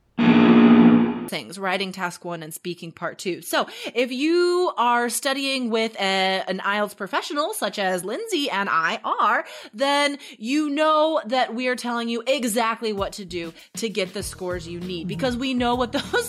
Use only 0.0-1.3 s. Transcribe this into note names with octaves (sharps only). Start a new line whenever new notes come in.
A#3 B3 D4 F4 G#4